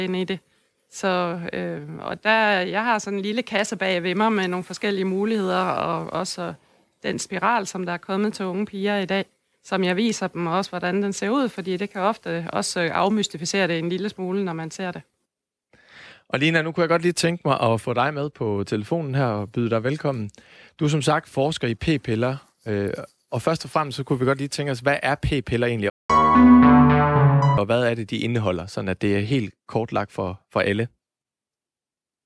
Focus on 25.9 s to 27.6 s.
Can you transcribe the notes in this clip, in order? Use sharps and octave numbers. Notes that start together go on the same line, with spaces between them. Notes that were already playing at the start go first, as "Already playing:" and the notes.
D#2 B5 C#6
B3
D3
D3
C#3
B5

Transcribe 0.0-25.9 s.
ind i det. Så, øh, og der, jeg har sådan en lille kasse bag ved mig med nogle forskellige muligheder, og også den spiral, som der er kommet til unge piger i dag, som jeg viser dem også, hvordan den ser ud, fordi det kan ofte også afmystificere det en lille smule, når man ser det. Og Lina, nu kunne jeg godt lige tænke mig at få dig med på telefonen her og byde dig velkommen. Du er som sagt forsker i p-piller, øh, og først og fremmest så kunne vi godt lige tænke os, hvad er p-piller egentlig,